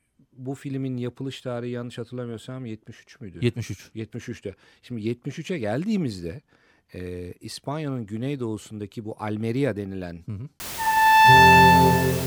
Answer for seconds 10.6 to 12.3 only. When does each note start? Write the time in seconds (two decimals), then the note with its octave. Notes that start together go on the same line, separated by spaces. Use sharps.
10.80 A5
11.26 F2 C3